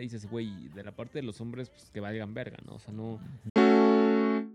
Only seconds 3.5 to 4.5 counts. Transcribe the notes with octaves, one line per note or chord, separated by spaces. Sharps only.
A3 C#4 F#4 A4